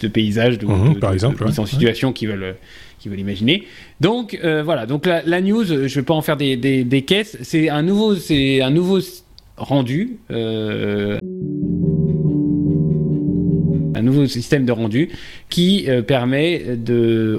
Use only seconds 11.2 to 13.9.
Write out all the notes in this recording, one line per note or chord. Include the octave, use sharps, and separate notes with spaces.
F#3
D3
F1
D#2
F#3
D3
F1
D#2
F#3
D3
F1
D#2
C#4